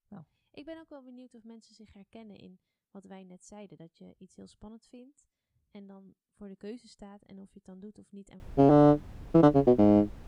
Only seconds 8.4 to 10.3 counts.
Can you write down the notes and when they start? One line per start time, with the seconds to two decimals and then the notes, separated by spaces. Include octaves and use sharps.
8.58 C#3
8.70 D3
9.34 E3
9.42 D3
9.54 C#3
9.67 B2
9.78 G#2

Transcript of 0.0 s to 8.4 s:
Nou. Ik ben ook wel benieuwd of mensen zich herkennen in wat wij net zeiden. Dat je iets heel spannend vindt en dan voor de keuze staat en of je het dan doet of niet en